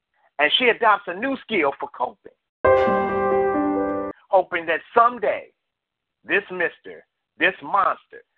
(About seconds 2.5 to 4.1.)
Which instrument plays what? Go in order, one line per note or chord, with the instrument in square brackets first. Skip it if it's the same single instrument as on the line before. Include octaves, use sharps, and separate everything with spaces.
[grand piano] G4 [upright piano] C5
[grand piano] G3
G4
G4
D4
B4